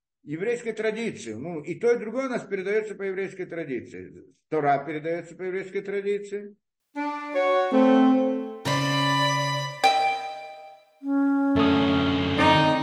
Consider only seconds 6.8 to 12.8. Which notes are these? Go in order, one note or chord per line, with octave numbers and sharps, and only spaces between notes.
D4
F#4 C#5
A3 C4
C#3 C#4 C5 D5 B5
D#5 E5 G5
C#4
F#2 D3 A3 D#6
C4 D#4 D5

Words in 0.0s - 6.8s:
еврейской традиции. Ну, и то, и другое у нас передается по еврейской традиции. Тора передается по еврейской традиции,